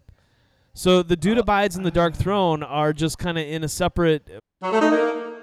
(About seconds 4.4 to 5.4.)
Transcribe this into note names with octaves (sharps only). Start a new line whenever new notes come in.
F#3
A3
D#4
A#3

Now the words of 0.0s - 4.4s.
So the dude abides and the dark throne are just kind of in a separate